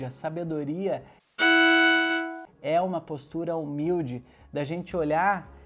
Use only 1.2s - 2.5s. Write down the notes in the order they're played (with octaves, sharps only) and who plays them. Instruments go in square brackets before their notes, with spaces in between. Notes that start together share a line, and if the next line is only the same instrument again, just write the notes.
[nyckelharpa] E4 F#5